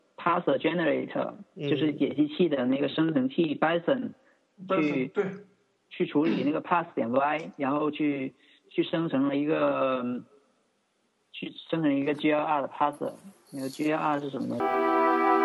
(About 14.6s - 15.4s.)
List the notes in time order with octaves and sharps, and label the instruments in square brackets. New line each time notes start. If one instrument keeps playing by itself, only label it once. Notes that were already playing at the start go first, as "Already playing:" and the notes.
Already playing: [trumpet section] B3 E4 G4